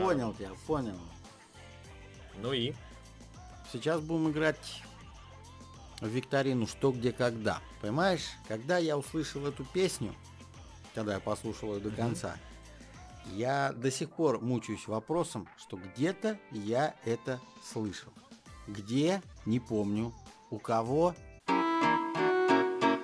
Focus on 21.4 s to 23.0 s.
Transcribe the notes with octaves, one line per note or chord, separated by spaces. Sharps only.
F#3 C#4 E4 G4 A#4
E3 A#3 D4
E3 A#3 D4 F#4
A#2 A#3 C#4 E4 A#4
A#2 A#3 C#4 E4 A#4